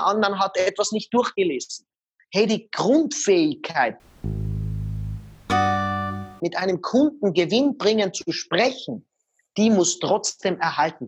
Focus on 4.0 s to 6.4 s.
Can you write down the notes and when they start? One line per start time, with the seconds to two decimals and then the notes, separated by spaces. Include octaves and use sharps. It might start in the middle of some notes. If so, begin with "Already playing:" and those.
4.24 G#1
5.50 G2 F#4 D5 D#6